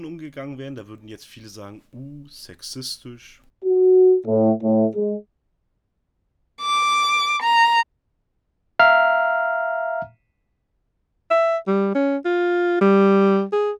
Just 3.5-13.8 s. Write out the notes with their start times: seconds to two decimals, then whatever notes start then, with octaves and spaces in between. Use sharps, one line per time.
3.65 F#4
4.26 A2
4.63 A2
4.95 G#3
6.62 D6
7.42 A#5
8.79 E5 F5 A#5 F6
11.30 E5
11.67 G3
11.95 C#4
12.25 F4
12.81 G3
13.53 G#4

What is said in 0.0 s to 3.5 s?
umgegangen wären. Da würden jetzt viele sagen, uh, sexistisch.